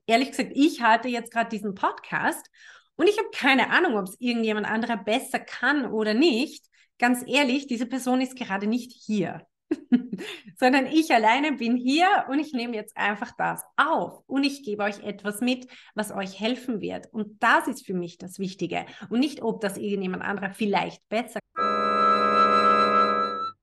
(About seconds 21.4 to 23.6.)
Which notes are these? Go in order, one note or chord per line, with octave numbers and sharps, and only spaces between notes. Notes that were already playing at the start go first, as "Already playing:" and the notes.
G2 C#3 G#3 E4 D#6 E6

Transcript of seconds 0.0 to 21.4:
Ehrlich gesagt, ich halte jetzt gerade diesen Podcast und ich habe keine Ahnung, ob es irgendjemand anderer besser kann oder nicht. Ganz ehrlich, diese Person ist gerade nicht hier. sondern ich alleine bin hier und ich nehme jetzt einfach das auf und ich gebe euch etwas mit, was euch helfen wird. Und das ist für mich das Wichtige und nicht, ob das irgendjemand anderer vielleicht besser